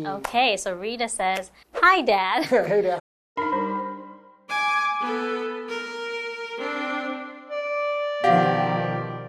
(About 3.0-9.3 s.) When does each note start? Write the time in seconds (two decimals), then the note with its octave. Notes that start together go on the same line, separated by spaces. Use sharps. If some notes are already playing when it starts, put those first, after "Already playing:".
3.37 D4 D#4 A#4 B5
3.53 G3 C5
4.49 G#5 D6
5.01 B3 A4
5.69 A#4
6.58 C4 D4
7.50 D5
8.24 B2 D#3 F3 G4 F5 F#5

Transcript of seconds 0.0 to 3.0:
Okay, so Rita says, Hi, Dad. Hey, Dad.